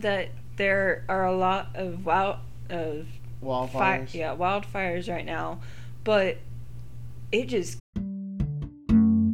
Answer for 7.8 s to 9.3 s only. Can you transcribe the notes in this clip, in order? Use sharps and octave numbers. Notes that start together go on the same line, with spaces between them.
G3
D3
D4
F#2 A3